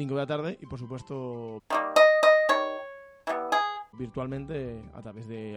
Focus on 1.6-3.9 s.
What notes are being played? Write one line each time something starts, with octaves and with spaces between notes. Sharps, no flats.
D#3 G3 A#3
D#5
D#5
D#3 G3 C#5
E3 G3 B3
G#4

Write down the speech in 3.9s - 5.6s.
virtualmente a través de